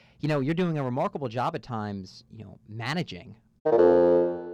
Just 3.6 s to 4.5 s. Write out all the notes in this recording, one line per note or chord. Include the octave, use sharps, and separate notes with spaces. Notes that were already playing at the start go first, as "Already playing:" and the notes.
D#3
A#2
F2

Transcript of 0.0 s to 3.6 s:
you know, you're doing a remarkable job at times, you know, managing